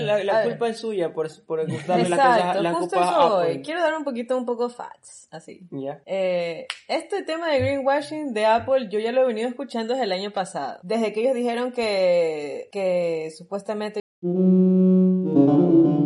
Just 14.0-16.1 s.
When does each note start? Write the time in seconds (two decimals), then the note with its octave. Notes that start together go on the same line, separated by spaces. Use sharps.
14.23 F3
14.34 F#3
15.24 D#3
15.35 C#3
15.46 D3
15.58 F3
15.69 E3
15.84 D3